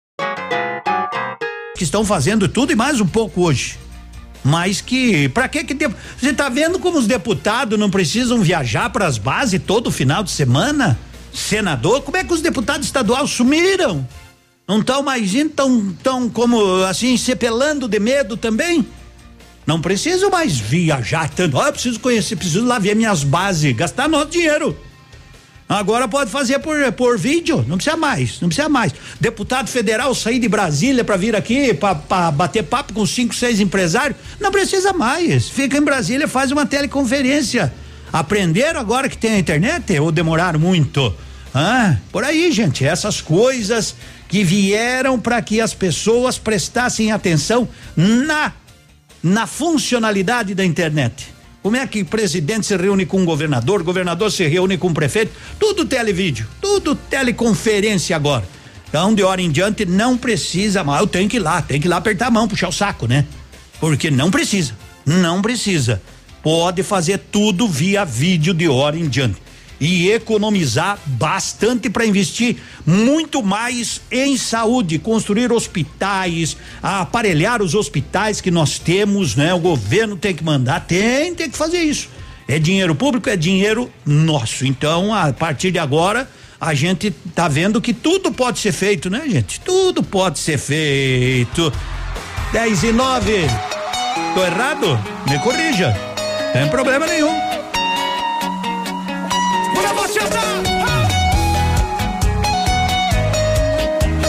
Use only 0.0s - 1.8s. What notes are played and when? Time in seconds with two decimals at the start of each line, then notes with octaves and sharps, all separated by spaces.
0.19 F#3 G#3 A#3 C#5
0.37 F#2 C5
0.51 A2 C3 G#3 F4 B4
0.86 G#2 F#3 G3 F#4 G#5
1.12 B2 G3 A#3 C5 A#5
1.41 G#4 A#4